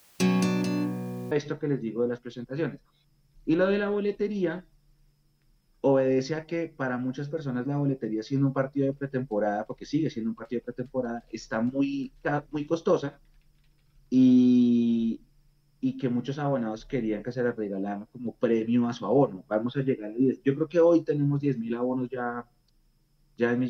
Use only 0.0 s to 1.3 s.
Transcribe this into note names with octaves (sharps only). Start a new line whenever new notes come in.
B2 F#3 C#4
D4
D4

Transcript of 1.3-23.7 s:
esto que les digo de las presentaciones. Y lo de la boletería obedece a que para muchas personas la boletería siendo un partido de pretemporada, porque sigue siendo un partido de pretemporada, está muy, muy costosa y, y que muchos abonados querían que se les regalara como premio a su abono. Vamos a llegar a 10. Yo creo que hoy tenemos 10.000 abonos ya, ya